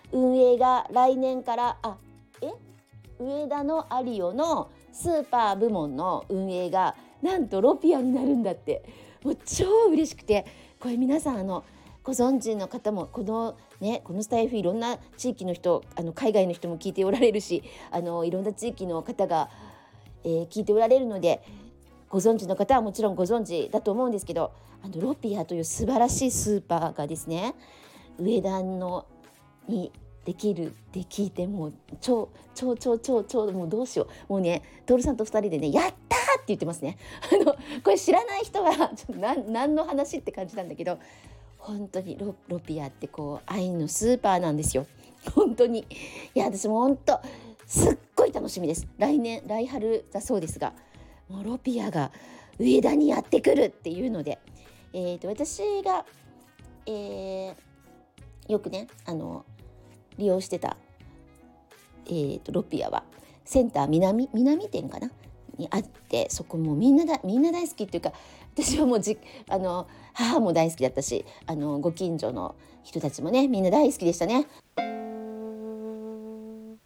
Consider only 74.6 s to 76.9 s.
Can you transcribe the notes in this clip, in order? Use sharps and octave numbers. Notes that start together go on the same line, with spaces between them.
A3 C4 F5 F#5